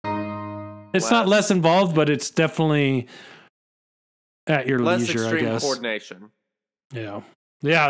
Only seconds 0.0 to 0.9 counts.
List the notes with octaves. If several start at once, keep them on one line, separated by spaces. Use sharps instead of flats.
G#2 D#4 D#5 C6 D#6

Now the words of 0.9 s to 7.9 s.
It's not less involved, but it's definitely at your less leisure. I guess. coordination. Yeah, yeah.